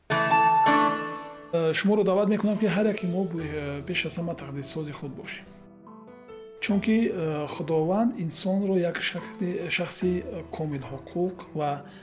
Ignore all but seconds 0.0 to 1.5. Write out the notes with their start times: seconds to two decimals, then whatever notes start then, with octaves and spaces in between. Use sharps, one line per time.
0.10 E3 A3
0.30 A5
0.66 E3 A3 D4